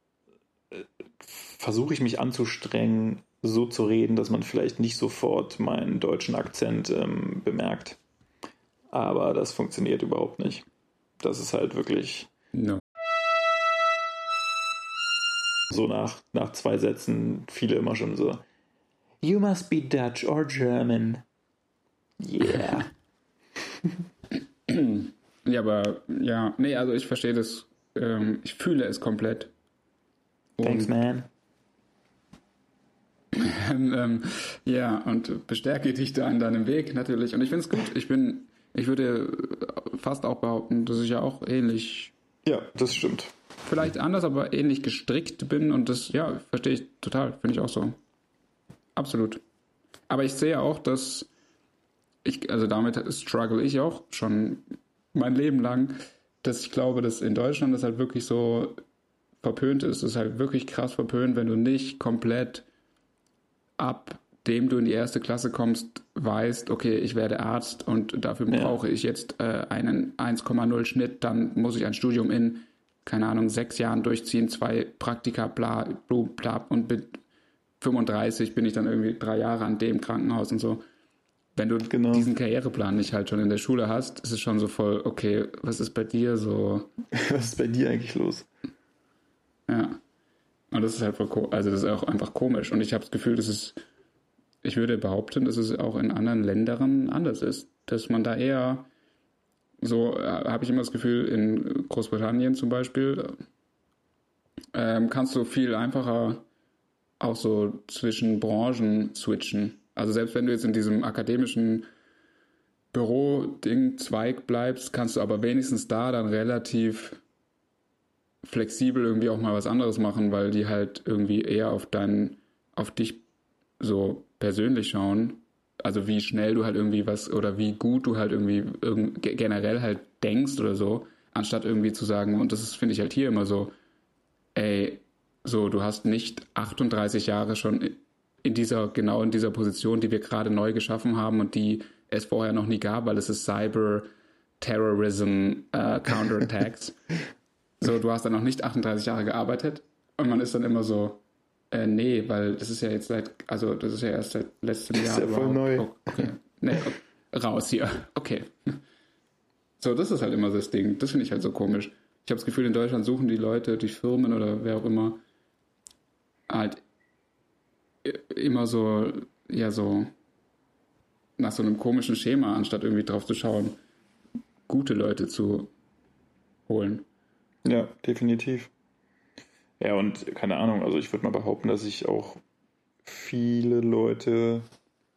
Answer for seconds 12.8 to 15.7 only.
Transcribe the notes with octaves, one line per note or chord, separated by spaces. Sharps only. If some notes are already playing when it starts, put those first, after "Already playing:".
E5
E6
F6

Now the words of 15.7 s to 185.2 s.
so nach, nach zwei Sätzen viele immer schon so. You must be Dutch or German. Yeah. Ja, aber ja, nee, also ich verstehe das, ähm, ich fühle es komplett. Und, Thanks, man. ähm, ja, und bestärke dich da an deinem Weg natürlich. Und ich finde es gut. Ich bin, ich würde fast auch behaupten, dass ich ja auch ähnlich, Ja, das stimmt. vielleicht anders, aber ähnlich gestrickt bin. Und das, ja, verstehe ich total. Finde ich auch so. Absolut. Aber ich sehe auch, dass ich, also damit struggle ich auch schon mein Leben lang, dass ich glaube, dass in Deutschland das halt wirklich so verpönt ist. Es ist halt wirklich krass verpönt, wenn du nicht komplett ab dem du in die erste Klasse kommst, weißt, okay, ich werde Arzt und dafür Ja. brauche ich jetzt äh, einen 1,0 Schnitt, dann muss ich ein Studium in, keine Ahnung, sechs Jahren durchziehen, zwei Praktika, bla, bla, bla und mit 35 bin ich dann irgendwie drei Jahre an dem Krankenhaus und so. Wenn du Genau. diesen Karriereplan nicht halt schon in der Schule hast, ist es schon so voll, okay, was ist bei dir so? Was ist bei dir eigentlich los? Ja. Und das ist halt voll, also das ist auch einfach komisch. Und ich habe das Gefühl, dass es, ich würde behaupten, dass es auch in anderen Ländern anders ist. Dass man da eher, so äh, habe ich immer das Gefühl, in Großbritannien zum Beispiel, ähm, kannst du viel einfacher auch so zwischen Branchen switchen. Also selbst wenn du jetzt in diesem akademischen Büro-Ding Zweig bleibst, kannst du aber wenigstens da dann relativ flexibel irgendwie auch mal was anderes machen, weil die halt irgendwie eher auf deinen, auf dich so persönlich schauen. Also wie schnell du halt irgendwie was oder wie gut du halt irgendwie irgend, ge- generell halt denkst oder so, anstatt irgendwie zu sagen, und das ist, finde ich halt hier immer so, ey, so, du hast nicht 38 Jahre schon in dieser, genau in dieser Position, die wir gerade neu geschaffen haben und die es vorher noch nie gab, weil es ist Cyber Terrorism äh, Counterattacks. So, du hast dann noch nicht 38 Jahre gearbeitet und man ist dann immer so, Äh, nee, weil das ist ja jetzt seit, also das ist ja erst seit letztem Das Jahr. ist ja voll neu. Oh, okay. Nee, oh, raus hier. Okay. So, das ist halt immer das Ding. Das finde ich halt so komisch. Ich habe das Gefühl, in Deutschland suchen die Leute, die Firmen oder wer auch immer, halt immer so, ja, so nach so einem komischen Schema, anstatt irgendwie drauf zu schauen, gute Leute zu holen. Ja, definitiv. Ja, und keine Ahnung, also ich würde mal behaupten, dass ich auch viele Leute